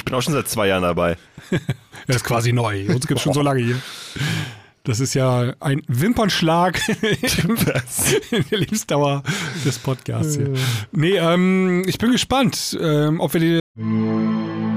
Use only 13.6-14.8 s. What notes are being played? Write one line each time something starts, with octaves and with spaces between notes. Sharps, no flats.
A2 E3 A3 C6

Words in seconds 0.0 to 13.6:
ich bin auch schon seit zwei Jahren dabei. Das ist quasi neu. Uns gibt es schon so lange hier. Das ist ja ein Wimpernschlag in der Lebensdauer des Podcasts hier. Nee, ähm, ich bin gespannt, ähm, ob wir